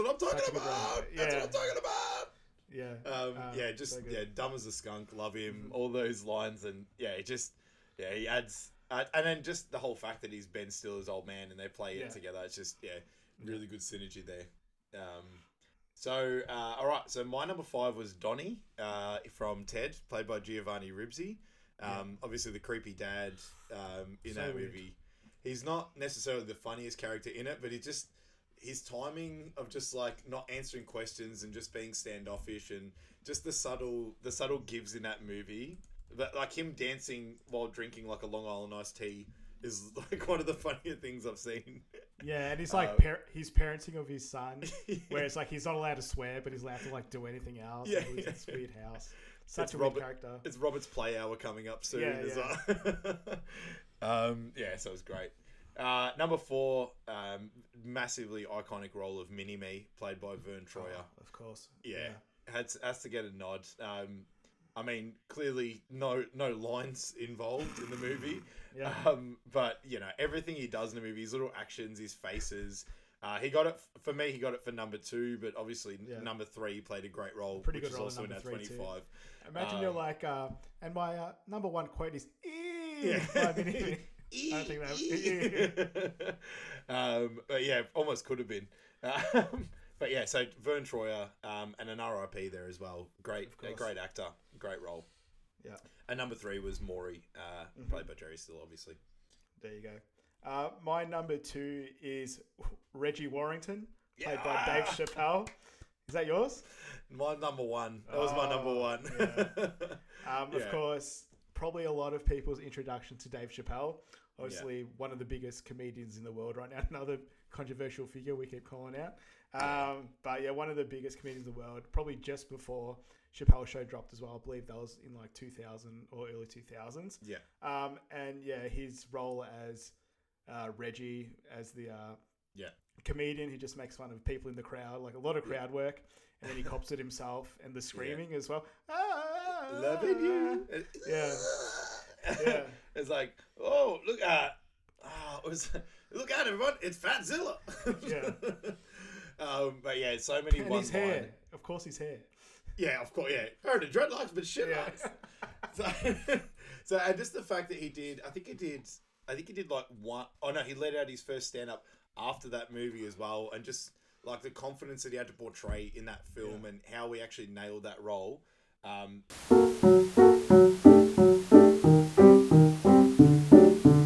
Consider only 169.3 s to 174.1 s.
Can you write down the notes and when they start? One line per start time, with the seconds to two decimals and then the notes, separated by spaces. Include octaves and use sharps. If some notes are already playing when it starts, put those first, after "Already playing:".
169.51 A#3 F#4 A4
169.83 F#3
170.17 A#3 F#4 A4
170.50 F#3
170.84 A3 D4 G4
171.18 F#3
171.51 A3 D4 G4
171.84 D#3
172.17 G3 C4 G4
172.51 D#3
172.84 G3 C4 G4
173.19 D3
173.51 F#3 A3 D4 G4
173.85 D3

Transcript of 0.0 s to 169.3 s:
what I'm talking Such a good about. role. That's Yeah. what I'm talking about. Yeah. Um, Um, yeah, just so yeah, dumb as a skunk. Love him. All those lines, and yeah, it just yeah, he adds, uh, and then just the whole fact that he's Ben Stiller's old man, and they play Yeah. it together. It's just yeah, really good synergy there. Um, so uh, all right, so my number five was Donnie uh, from Ted, played by Giovanni Ribisi. Um, Obviously, the creepy dad um, in So that weird. movie. He's not necessarily the funniest character in it, but he just his timing of just like not answering questions and just being standoffish and just the subtle the subtle gives in that movie. But like him dancing while drinking like a Long Island iced tea is like one of the funnier things I've seen. Yeah, and he's like Uh, par- he's parenting of his son, where it's like he's not allowed to swear, but he's allowed to like do anything else. Yeah, Yeah, in yeah. this weird house. Such It's a Robert- weird character. It's Robert's play hour coming up soon Yeah, as yeah. well. um, yeah, so it was great. Uh, number four, um, massively iconic role of Mini Me, played by Verne Troyer. Of course. yeah, Has, has to get a nod. Um, I mean, clearly no no lines involved in the movie. Yeah. Um, but you know everything he does in the movie, his little actions, his faces. Uh, he got it for me. He got it for number two, but obviously Yeah. number three played a great role, Pretty which good is role also in number our three, too. twenty-five. Imagine Um, you're like, uh, and my uh, number one quote is, "Eee," Yeah. by Mini I think that. um, but yeah, almost could have been. Um, but yeah, so Verne Troyer um, and an RIP there as well. Great, a great actor, great role. Yeah. And number three was Maury, uh, played by Jerry Stiller, obviously. There you go. Uh, my number two is Reggie Warrington, played by Dave Chappelle. Is that yours? My number one. That was my number one. Um, Of Yeah. course, probably a lot of people's introduction to Dave Chappelle. Obviously, one of the biggest comedians in the world right now. Another controversial figure we keep calling out. Um, but yeah, one of the biggest comedians in the world. Probably just before Chappelle Show dropped as well. I believe that was in like 2000 or early 2000s. yeah. Um, and yeah, his role as uh, Reggie, as the uh, Yeah. comedian, he just makes fun of people in the crowd, like a lot of crowd work, and then he cops it himself and the screaming as well. Ah, Loving you. Yeah. Yeah. It's like, oh, look at. Oh, it was, look at everyone! It's Fatzilla. Yeah. um, but yeah, so many And one his hair, of course, his hair. Yeah, of course. Yeah, heard of dreadlocks, but shit. Yeah. So, so, and just the fact that he did, I think he did, I think he did like one. Oh no, he let out his first stand up after that movie as well, and just like the confidence that he had to portray in that film and how he actually nailed that role. Um,